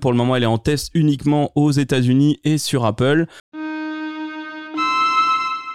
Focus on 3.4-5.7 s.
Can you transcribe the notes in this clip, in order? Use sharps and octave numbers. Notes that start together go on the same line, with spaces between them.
D#4
C6 E6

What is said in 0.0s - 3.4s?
Pour le moment, elle est en test uniquement aux États-Unis et sur Apple.